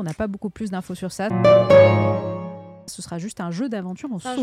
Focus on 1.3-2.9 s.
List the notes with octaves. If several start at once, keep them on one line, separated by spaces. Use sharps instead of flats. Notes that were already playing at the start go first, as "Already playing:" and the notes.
Already playing: A#2 F#3
D5
G#2 F3 C#5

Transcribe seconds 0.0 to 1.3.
On n'a pas beaucoup plus d'infos sur ça.